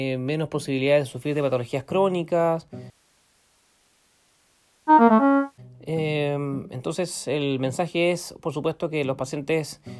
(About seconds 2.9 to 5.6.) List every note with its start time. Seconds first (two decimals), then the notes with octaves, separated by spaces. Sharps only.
4.89 D#4
4.99 A#3
5.09 A3
5.20 C#4